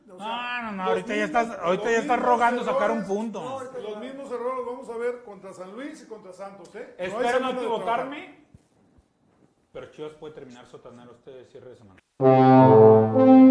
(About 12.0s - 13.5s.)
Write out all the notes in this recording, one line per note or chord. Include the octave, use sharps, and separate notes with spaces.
C3
A2
C4